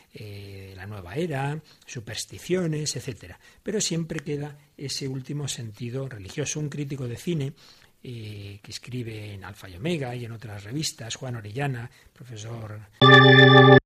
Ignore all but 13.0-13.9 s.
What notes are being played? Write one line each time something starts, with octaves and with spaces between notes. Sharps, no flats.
C3 G4 G#4 D5 A6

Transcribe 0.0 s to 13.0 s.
eh, la nueva era, supersticiones, etcétera. Pero siempre queda ese último sentido religioso. Un crítico de cine que escribe en Alfa y Omega y en otras revistas, Juan Orellana, profesor